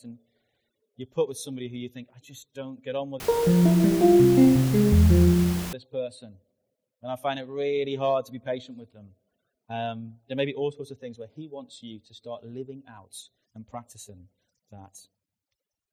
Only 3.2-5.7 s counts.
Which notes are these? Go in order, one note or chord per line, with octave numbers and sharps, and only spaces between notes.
A#4
F3
E4
G3
F4
C3
C4
C3
G#3
E2
F3